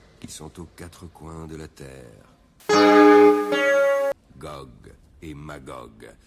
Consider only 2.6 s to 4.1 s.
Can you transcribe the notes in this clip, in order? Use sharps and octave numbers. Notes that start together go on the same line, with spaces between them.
G2 G#4
C#4